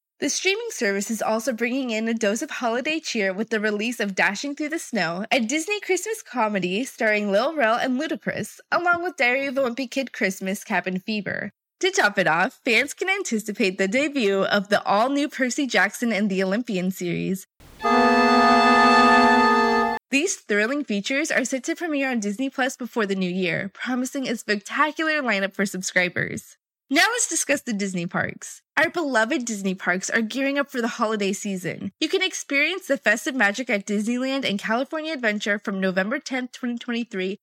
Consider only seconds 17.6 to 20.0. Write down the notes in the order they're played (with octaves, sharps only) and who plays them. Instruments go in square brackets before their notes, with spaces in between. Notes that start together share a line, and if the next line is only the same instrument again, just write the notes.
[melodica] A#3 G#4 [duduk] B3 [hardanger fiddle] A5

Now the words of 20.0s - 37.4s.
These thrilling features are set to premiere on Disney Plus before the new year, promising a spectacular lineup for subscribers. Now let's discuss the Disney parks. Our beloved Disney parks are gearing up for the holiday season. You can experience the festive magic at Disneyland and California Adventure from November 10th, 2023